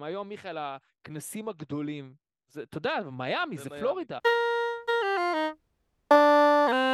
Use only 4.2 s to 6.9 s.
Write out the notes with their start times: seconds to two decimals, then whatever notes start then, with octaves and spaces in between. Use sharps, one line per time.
4.25 A#4
4.88 A#4
5.02 G4
5.18 F4
5.33 D#4
6.11 D4
6.68 A#3
6.72 C4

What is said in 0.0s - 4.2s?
היום, מיכאל, הכנסים הגדולים, זה, אתה יודע, מיאמי, זה, זה פלורידה.